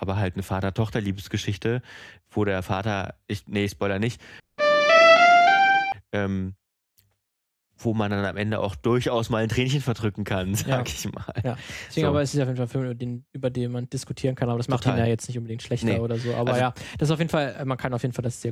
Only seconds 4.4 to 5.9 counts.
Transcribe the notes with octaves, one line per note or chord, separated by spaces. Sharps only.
D5
E5
F5
G5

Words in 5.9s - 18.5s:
ähm, wo man dann am Ende auch durchaus mal ein Tränchen verdrücken kann, sag Ja. ich mal. Ja. Deswegen So. aber es ist auf jeden Fall ein Film, über den, über den man diskutieren kann, aber das macht Total. ihn ja jetzt nicht unbedingt schlechter Nee. oder so. Aber Also- ja, das ist auf jeden Fall, man kann auf jeden Fall das sehr